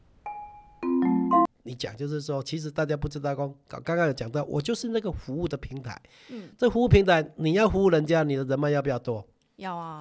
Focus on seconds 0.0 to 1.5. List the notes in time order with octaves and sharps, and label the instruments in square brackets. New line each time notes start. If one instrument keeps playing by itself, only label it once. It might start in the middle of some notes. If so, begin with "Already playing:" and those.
[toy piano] G#5
[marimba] C4 [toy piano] F4
[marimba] F#3 A3
[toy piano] E4 F5 C6